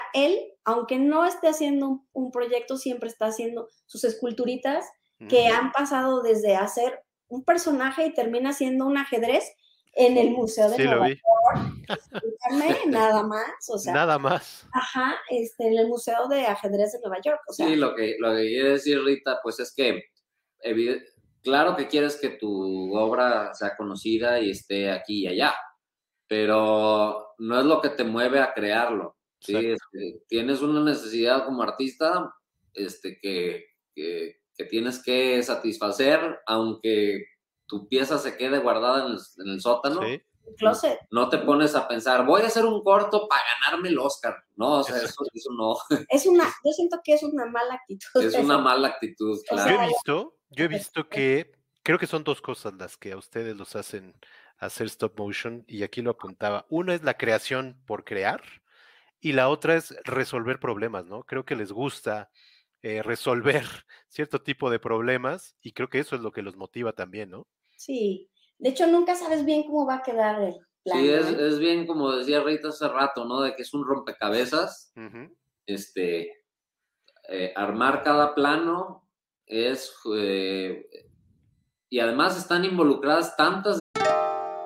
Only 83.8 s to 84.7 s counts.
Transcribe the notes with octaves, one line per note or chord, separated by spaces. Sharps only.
F4 G4 A4 D#5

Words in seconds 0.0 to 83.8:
él, aunque no esté haciendo un, proyecto, siempre está haciendo sus esculturitas que han pasado desde hacer un personaje y termina siendo un ajedrez en el Museo de Nueva York. nada más, o sea. Nada más. Ajá, este, en el Museo de Ajedrez de Nueva York. sí, lo que, lo que quiere decir Rita, pues es que claro que quieres que tu obra sea conocida y esté aquí y allá, pero no es lo que te mueve a crearlo. ¿sí? Este, tienes una necesidad como artista este, que, que, tienes que satisfacer, aunque tu pieza se quede guardada en el, sótano. No te pones a pensar, voy a hacer un corto para ganarme el Oscar. No, o sea, eso, no. Es una, yo siento que es una mala actitud. Es una mala actitud, claro. Yo he visto, yo he visto que creo que son dos cosas las que a ustedes los hacen hacer stop motion y aquí lo apuntaba. Una es la creación por crear y la otra es resolver problemas, ¿no? Creo que les gusta eh, resolver cierto tipo de problemas y creo que eso es lo que los motiva también, ¿no? Sí, de hecho nunca sabes bien cómo va a quedar el plan. Sí, es, bien como decía Rita hace rato, ¿no? De que es un rompecabezas. Este, eh, armar cada plano es... Eh, y además están involucradas tantas